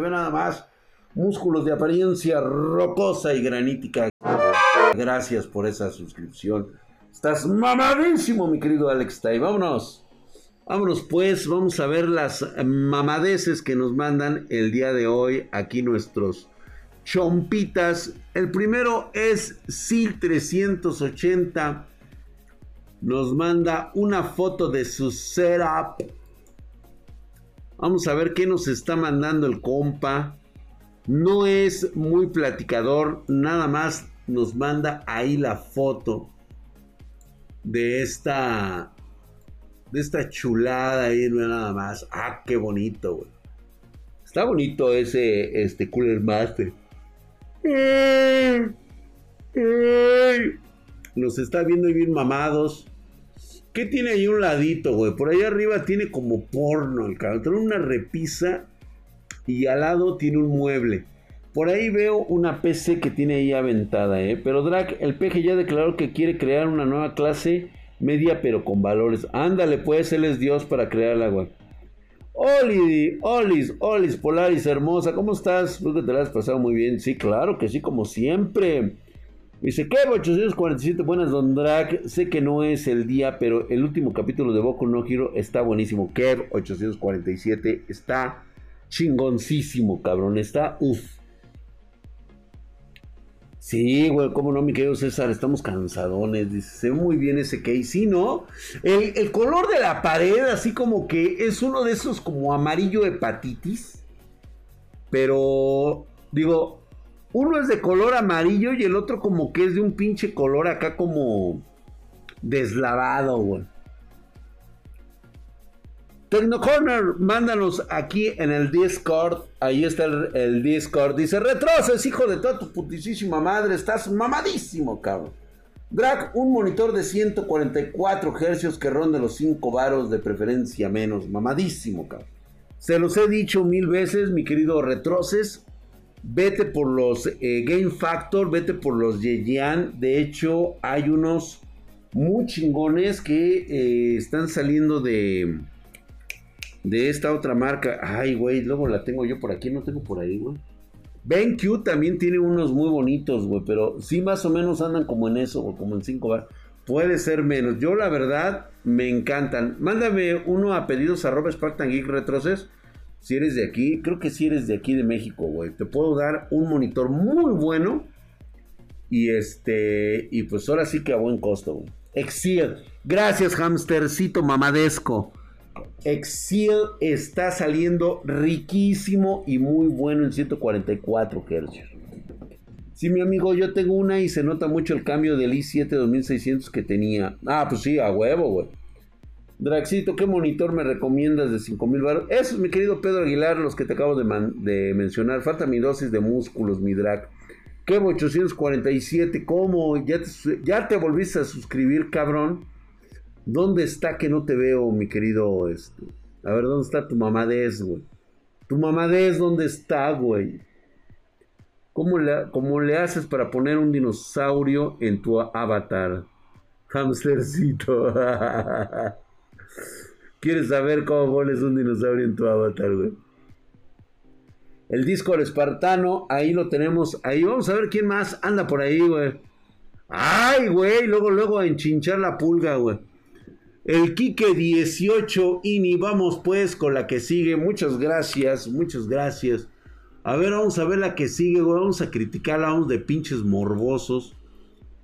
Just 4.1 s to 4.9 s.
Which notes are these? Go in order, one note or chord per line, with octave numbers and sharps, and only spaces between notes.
B2 D3 E3 F#3 G#3 A#3
F#2 D5
C5 C#5 G#5 B5 D6 D#6
A3 F4 A#4 B4 D#5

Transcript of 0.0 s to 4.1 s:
Ve nada más. Músculos de apariencia rocosa y granítica.